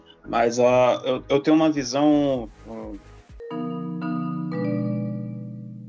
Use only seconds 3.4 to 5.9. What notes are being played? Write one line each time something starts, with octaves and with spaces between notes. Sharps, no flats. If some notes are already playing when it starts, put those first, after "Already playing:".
Already playing: A#4
D3 F3 B3 D#4
D3 F3 B3 D#4
B2 G#3 D4 B4
D5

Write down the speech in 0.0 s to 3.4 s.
mas uh, eu, eu, tenho uma visão uh,